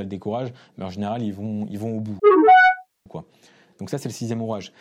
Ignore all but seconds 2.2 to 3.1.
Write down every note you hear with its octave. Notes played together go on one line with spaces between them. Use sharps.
G#4
F#4
D#4
A4
F#5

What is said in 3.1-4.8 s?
Quoi. Donc ça, c'est le sixième ouvrage.